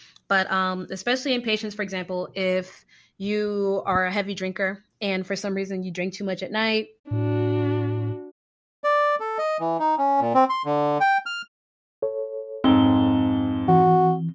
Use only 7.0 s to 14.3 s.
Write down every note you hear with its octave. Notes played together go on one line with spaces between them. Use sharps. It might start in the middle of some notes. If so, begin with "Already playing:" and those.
A2 D4 F#4
D5
A4
D#5
E3
D#4
C#4
A#2
C4
C6
D3
G5
F6
A4 C#5
F2 G#2 C4 G7
E3 F#4